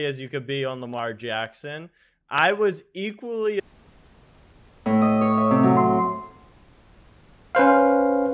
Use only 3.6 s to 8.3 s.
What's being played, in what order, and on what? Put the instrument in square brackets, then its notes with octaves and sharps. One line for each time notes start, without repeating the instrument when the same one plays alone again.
[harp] A2
D#5
C#5
E5
C3
F#3
C6
[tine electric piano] C#4 B4 C5 F5